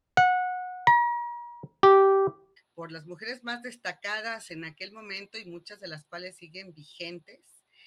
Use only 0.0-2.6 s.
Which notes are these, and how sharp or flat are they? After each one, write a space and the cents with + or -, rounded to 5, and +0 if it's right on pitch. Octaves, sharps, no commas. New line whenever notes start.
F#5 -20
A#5 +40
G4 -10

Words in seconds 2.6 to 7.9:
por las mujeres más destacadas en aquel momento y muchas de las cuales siguen vigentes.